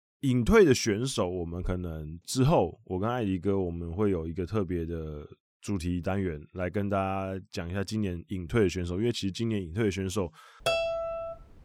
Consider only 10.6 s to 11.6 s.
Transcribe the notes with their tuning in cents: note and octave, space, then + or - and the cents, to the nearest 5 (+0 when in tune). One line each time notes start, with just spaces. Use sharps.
E5 +15